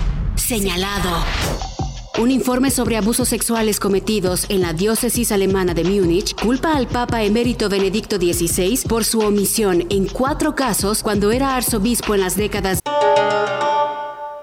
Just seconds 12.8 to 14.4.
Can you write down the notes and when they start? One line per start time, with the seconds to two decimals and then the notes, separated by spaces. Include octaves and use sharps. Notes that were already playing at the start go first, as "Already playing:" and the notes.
12.86 D4
13.01 G#3
13.16 G#3
13.30 F4
13.47 G3
13.61 D4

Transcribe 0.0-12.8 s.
Señalado. Un informe sobre abusos sexuales cometidos en la diócesis alemana de Múnich culpa al Papa emérito Benedicto XVI por su omisión en cuatro casos cuando era arzobispo en las décadas